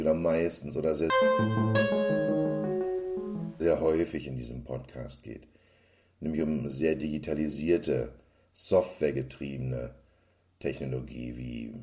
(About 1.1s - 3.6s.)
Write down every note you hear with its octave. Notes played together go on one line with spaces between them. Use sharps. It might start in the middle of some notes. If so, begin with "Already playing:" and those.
Already playing: C5
A3
A2
A2
G#3 C#5
G#3
D#3
D#3
G#3
F#4
F#4
F#4
G#3
E3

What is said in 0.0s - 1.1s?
oder meistens oder sehr,